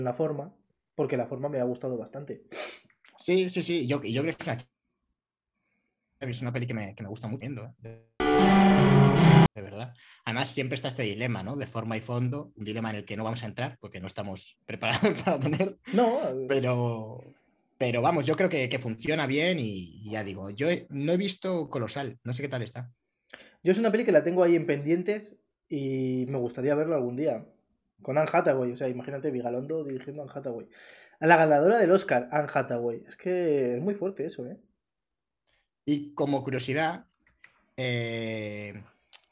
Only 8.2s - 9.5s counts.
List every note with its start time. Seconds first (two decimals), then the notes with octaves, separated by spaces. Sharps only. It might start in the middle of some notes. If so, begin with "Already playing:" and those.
Already playing: F#4 A4
8.39 G3
8.77 C#3
9.16 E3 G3